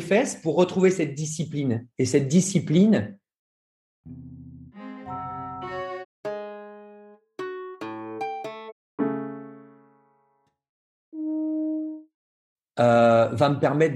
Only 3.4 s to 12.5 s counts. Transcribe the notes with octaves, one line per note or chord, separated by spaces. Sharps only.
E2 C3
G#3 C4
F#1 B1 C3 F#5 A#5 E6
F#4 C#5
G#3
F#4
A2
G5
A3
C#3 A3
D#4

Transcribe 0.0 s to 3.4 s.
fesses pour retrouver cette discipline. Et cette discipline,